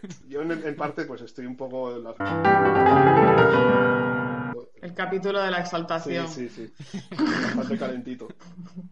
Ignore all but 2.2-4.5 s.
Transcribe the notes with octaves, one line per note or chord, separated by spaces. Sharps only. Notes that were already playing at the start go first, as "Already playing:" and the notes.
Already playing: G2
E3
G3 G4
G4
G2 F#4
F2 G4
G#4
C#3
G4
E3 G#4
A4
G3
A4
C#2 A#4
B2 B4
G3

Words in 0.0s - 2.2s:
yo en, parte pues estoy un poco.